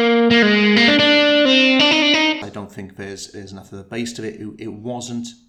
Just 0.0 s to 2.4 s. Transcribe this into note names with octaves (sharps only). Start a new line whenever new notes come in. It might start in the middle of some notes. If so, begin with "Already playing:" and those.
Already playing: A#3
A#3
G#3
A#3
D4
D4
C4
D4
D#4
D4
D#4